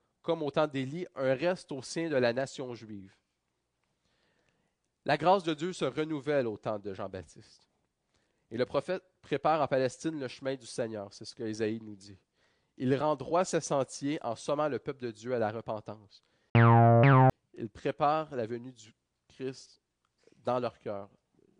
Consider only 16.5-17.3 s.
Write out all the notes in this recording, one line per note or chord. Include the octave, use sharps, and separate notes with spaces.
A#2
C#3
C3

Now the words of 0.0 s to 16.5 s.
comme au temps d'Élie, un reste au sein de la nation juive. La grâce de Dieu se renouvelle au temps de Jean-Baptiste. Et le prophète prépare en Palestine le chemin du Seigneur, c'est ce que Isaïe nous dit. Il rend droit ses sentiers en sommant le peuple de Dieu à la repentance.